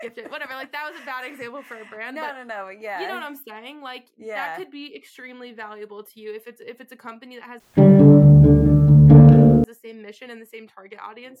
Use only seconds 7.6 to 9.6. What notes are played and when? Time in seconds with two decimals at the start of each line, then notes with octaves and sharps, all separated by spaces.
7.77 D3 G3
7.99 D3
8.22 D2
8.44 D3
8.65 D3
8.88 D2
9.10 D3 A#3
9.32 D2